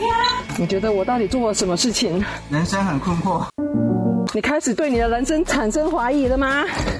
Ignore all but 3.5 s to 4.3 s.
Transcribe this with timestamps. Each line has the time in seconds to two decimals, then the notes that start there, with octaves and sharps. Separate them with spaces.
3.58 D4
3.74 A#2
3.89 F#3
4.05 A#3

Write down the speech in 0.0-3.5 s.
你觉得我到底做了什么事情？人生很困惑。